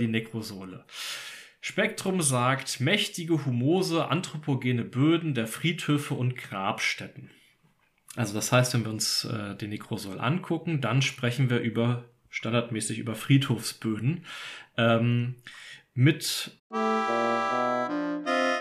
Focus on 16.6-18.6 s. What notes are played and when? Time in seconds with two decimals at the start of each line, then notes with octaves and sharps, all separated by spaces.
16.73 A3 E4 G4
17.08 A#2
17.50 B2
17.88 F3 D4
18.26 C4 F4 D#5 E5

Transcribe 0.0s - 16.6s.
die Nekrosole? Spektrum sagt mächtige, humose, anthropogene Böden der Friedhöfe und Grabstätten. Also das heißt, wenn wir uns äh, den Nekrosol angucken, dann sprechen wir über standardmäßig über Friedhofsböden. Ähm, mit